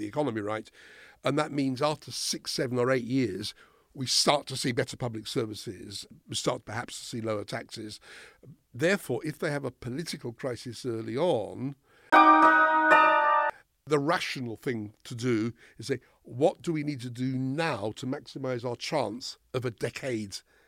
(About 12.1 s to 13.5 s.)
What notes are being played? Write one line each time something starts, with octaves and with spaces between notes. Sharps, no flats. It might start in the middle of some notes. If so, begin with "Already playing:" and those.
D#4 F#5 G5 D6
D#4 D#5
D5 D#5 A5 A#5